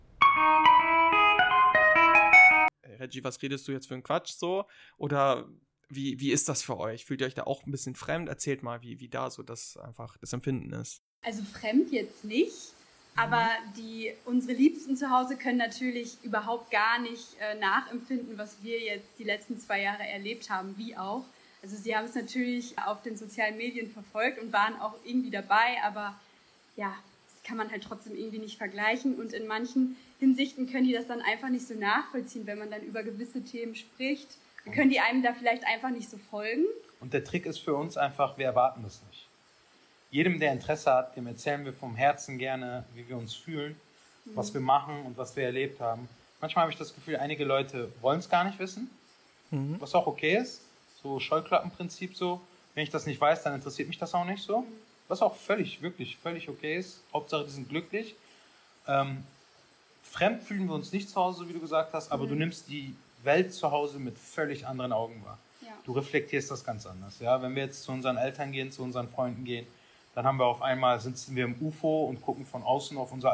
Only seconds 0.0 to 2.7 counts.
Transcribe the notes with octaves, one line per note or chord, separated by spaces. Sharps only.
C#6
D#4
B5
E4
G#4
F#5
C6
D#5
E4
G#5
F#5
D#4